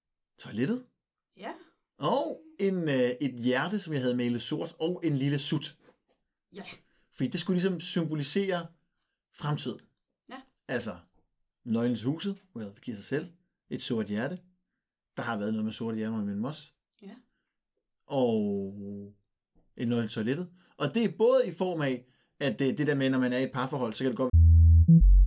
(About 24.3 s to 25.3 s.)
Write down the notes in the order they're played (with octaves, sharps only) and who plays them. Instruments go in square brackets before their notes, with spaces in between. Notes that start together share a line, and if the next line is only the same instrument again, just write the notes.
[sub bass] E2
E3
F#1